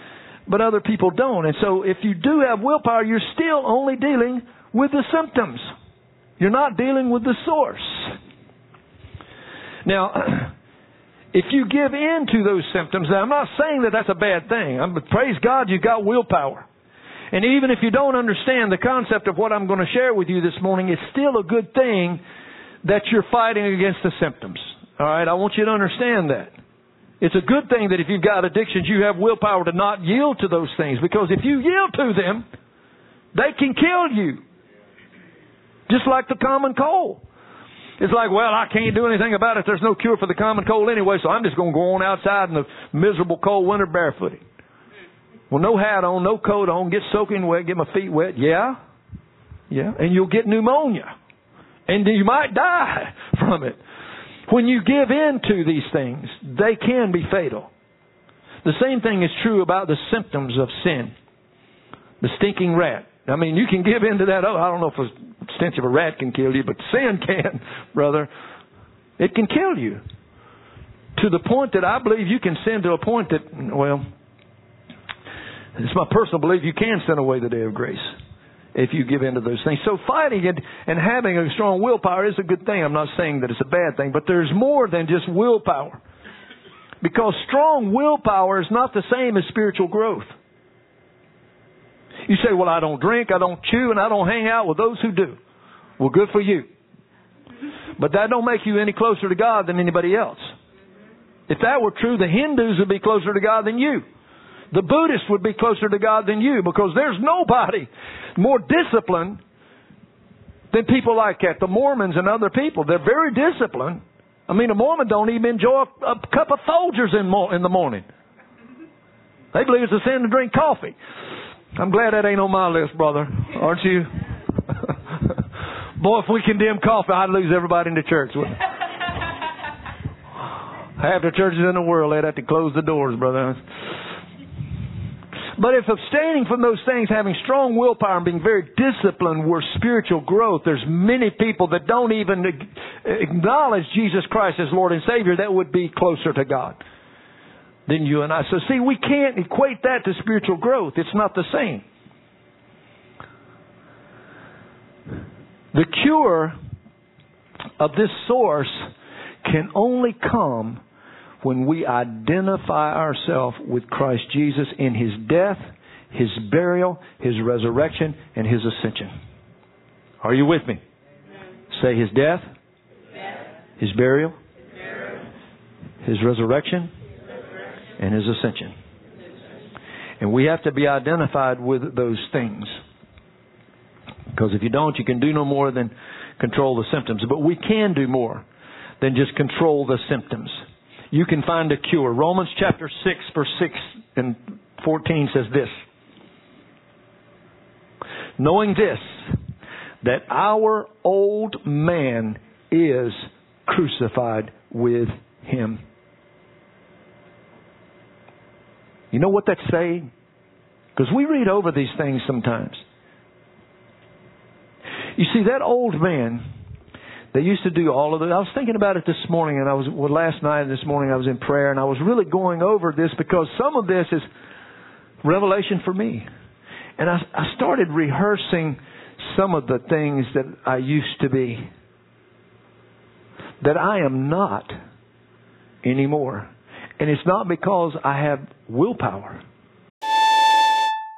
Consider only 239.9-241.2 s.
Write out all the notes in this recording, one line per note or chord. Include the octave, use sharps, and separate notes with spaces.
A5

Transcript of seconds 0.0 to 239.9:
but other people don't. And so if you do have willpower, you're still only dealing with the symptoms. You're not dealing with the source. Now, if you give in to those symptoms, I'm not saying that that's a bad thing. I'm, praise God, you've got willpower. And even if you don't understand the concept of what I'm going to share with you this morning, it's still a good thing that you're fighting against the symptoms. All right, I want you to understand that. It's a good thing that if you've got addictions, you have willpower to not yield to those things because if you yield to them, they can kill you. Just like the common cold. It's like, well, I can't do anything about it. There's no cure for the common cold anyway, so I'm just going to go on outside in the miserable cold winter barefooted. Well, no hat on, no coat on, get soaking wet, get my feet wet. Yeah. Yeah. And you'll get pneumonia. And you might die from it. When you give in to these things, they can be fatal. The same thing is true about the symptoms of sin. The stinking rat. I mean, you can give in to that. Oh, I don't know if a stench of a rat can kill you, but sin can, brother. It can kill you. To the point that I believe you can sin to a point that, well, it's my personal belief you can send away the day of grace if you give in to those things. So fighting it and having a strong willpower is a good thing. I'm not saying that it's a bad thing, but there's more than just willpower. Because strong willpower is not the same as spiritual growth. You say, well, I don't drink, I don't chew, and I don't hang out with those who do. Well, good for you. But that don't make you any closer to God than anybody else. If that were true, the Hindus would be closer to God than you. The Buddhists would be closer to God than you because there's nobody more disciplined than people like that. The Mormons and other people, they're very disciplined. I mean, a Mormon don't even enjoy a, a cup of Folgers in, in the morning. They believe it's a sin to drink coffee. I'm glad that ain't on my list, brother. Aren't you? Boy, if we condemn coffee, I'd lose everybody in the church. Half the churches in the world, they'd have to close the doors, brother. But if abstaining from those things, having strong willpower and being very disciplined were spiritual growth, there's many people that don't even acknowledge Jesus Christ as Lord and Savior that would be closer to God than you and I. So see, we can't equate that to spiritual growth. It's not the same. The cure of this source can only come when we identify ourselves with Christ Jesus in His death, His burial, His resurrection, and His ascension. Are you with me? Say His death, His burial, His resurrection, and his ascension. And we have to be identified with those things. Because if you don't, you can do no more than control the symptoms. But we can do more than just control the symptoms. You can find a cure. Romans chapter 6 verse 6 and 14 says this. Knowing this, that our old man is crucified with him. You know what that's saying? Because we read over these things sometimes. You see, that old man, they used to do all of it. I was thinking about it this morning, and I was well, last night and this morning I was in prayer, and I was really going over this because some of this is revelation for me. And I, I started rehearsing some of the things that I used to be that I am not anymore. And it's not because I have willpower.